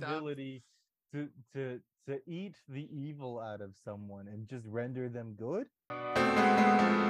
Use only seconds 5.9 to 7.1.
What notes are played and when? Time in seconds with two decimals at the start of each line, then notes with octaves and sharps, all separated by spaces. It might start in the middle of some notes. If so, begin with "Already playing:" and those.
Already playing: B2 B3 D4
6.16 B2 A3 C4
6.36 G#3 B3
6.57 G#3 B3
6.79 F3 A3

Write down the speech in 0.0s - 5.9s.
ability to to to eat the evil out of someone and just render them good.